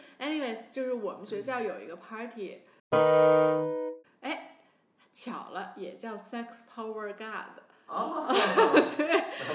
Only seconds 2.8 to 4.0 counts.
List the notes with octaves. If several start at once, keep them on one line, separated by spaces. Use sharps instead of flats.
D#3 D#4 B4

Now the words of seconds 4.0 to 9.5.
哎，巧了也叫 Sex Power God。啊，对，